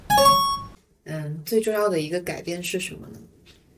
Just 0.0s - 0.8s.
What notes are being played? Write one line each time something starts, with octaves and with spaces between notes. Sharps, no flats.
G#5
C#5
C#6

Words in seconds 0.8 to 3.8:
嗯，最重要的一个改变是什么呢？